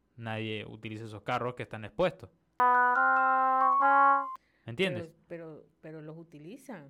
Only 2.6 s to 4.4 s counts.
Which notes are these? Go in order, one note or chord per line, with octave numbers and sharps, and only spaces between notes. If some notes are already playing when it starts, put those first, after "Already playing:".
Already playing: B3
F#6
C4 F6
E6
C#6
C#6
C#4 C6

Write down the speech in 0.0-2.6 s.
nadie utiliza esos carros que están expuestos.